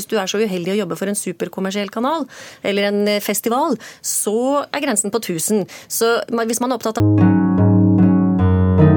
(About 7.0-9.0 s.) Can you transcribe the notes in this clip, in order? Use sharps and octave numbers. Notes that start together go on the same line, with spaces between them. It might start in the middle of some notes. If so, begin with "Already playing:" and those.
Already playing: G#2
F#3 C#4
G#2
F#3 C#4
F#2
D#3 A3 D#4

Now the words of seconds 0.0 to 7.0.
hvis du er så uheldig å jobbe for en superkommersiell kanal eller en festival, så er grensen på 1000. Så hvis man er opptatt